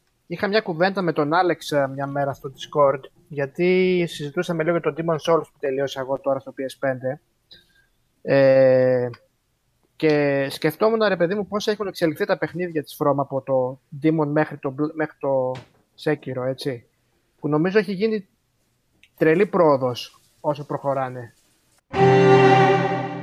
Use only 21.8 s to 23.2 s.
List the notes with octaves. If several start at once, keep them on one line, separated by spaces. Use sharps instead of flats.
C3 F3 D4 G4